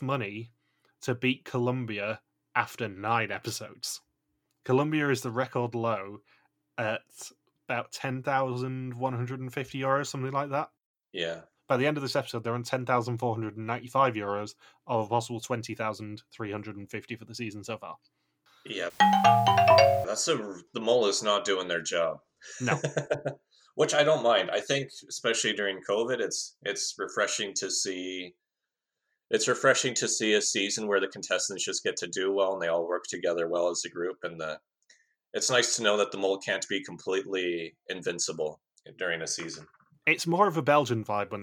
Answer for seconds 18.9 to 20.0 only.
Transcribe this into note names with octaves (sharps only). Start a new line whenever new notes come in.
G3 G#5
G5
A#2 F5 G#5
G2 G5
F5
G2 E5
C#5 F5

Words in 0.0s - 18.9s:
money to beat Colombia after nine episodes. Colombia is the record low at about 10,150 euros, something like that. Yeah. By the end of this episode, they're on 10,495 euros of a possible 20,350 for the season so far. Yeah,